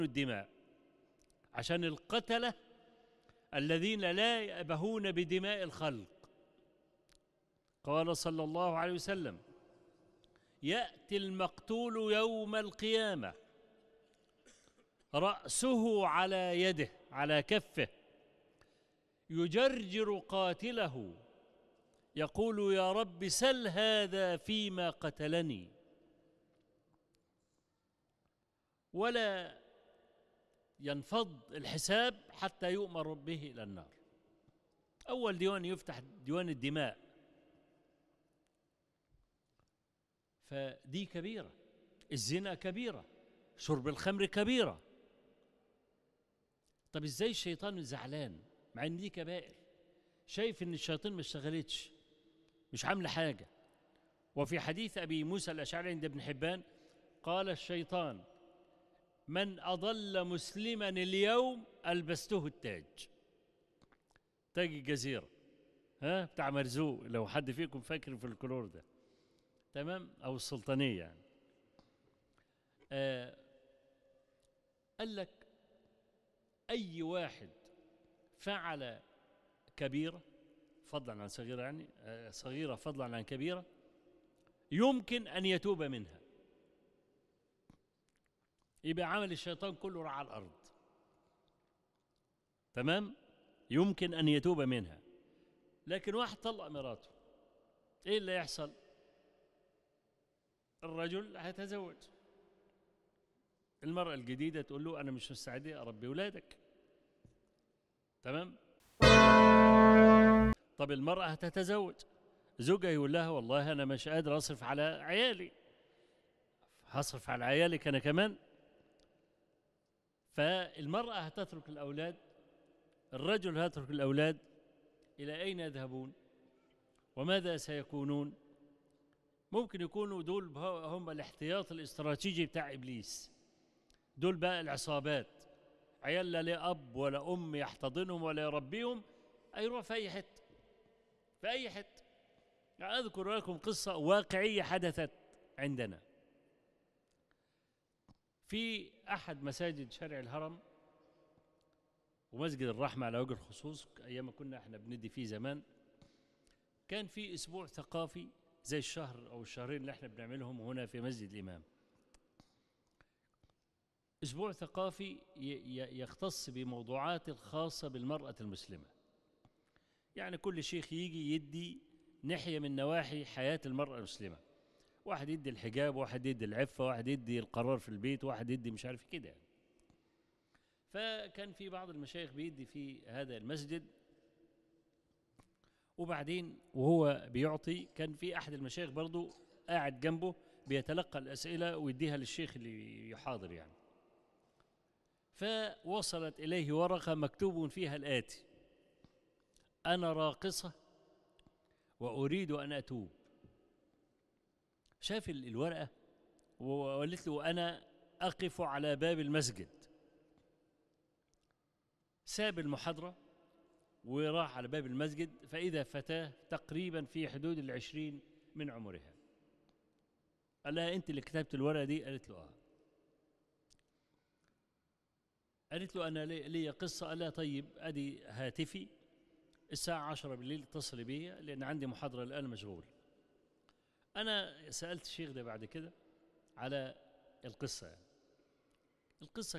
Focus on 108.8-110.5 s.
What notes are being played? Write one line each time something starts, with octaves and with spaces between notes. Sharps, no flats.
B1 C3 A3 B4 C5 D#5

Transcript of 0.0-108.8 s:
الدماء. عشان القتلة الذين لا يأبهون بدماء الخلق. قال صلى الله عليه وسلم يأتي المقتول يوم القيامة. رأسه على يده على كفه. يجرجر قاتله. يقول يا رب سل هذا فيما قتلني. ولا ينفض الحساب حتى يؤمر به إلى النار. أول ديوان يفتح ديوان الدماء. فدي كبيرة الزنا كبيرة شرب الخمر كبيرة. طب إزاي الشيطان زعلان مع إن دي كبائر؟ شايف إن الشياطين ما اشتغلتش مش عاملة حاجة. وفي حديث أبي موسى الأشعري عند ابن حبان قال الشيطان من أضل مسلما اليوم ألبسته التاج. تاج الجزيرة. ها؟ بتاع مرزوق لو حد فيكم فاكر في الكلور ده. تمام؟ أو السلطانية يعني. آه قال لك أي واحد فعل كبيرة فضلا عن صغيرة يعني آه صغيرة فضلا عن كبيرة يمكن أن يتوب منها. يبقى عمل الشيطان كله راح على الأرض. تمام؟ يمكن أن يتوب منها. لكن واحد طلق مراته. إيه اللي يحصل؟ الرجل هيتزوج. المرأة الجديدة تقول له أنا مش مستعدة أربي أولادك تمام؟